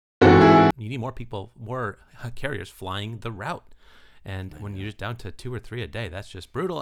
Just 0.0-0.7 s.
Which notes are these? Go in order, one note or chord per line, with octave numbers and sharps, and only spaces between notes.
G#2 E3 C4 F#4 A4
E4 G#4